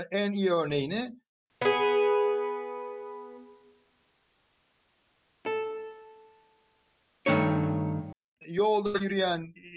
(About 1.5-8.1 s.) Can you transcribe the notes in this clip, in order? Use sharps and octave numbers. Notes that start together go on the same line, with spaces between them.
B3 G#4
A4
G2 B2 D#3 A3 D#4 C#5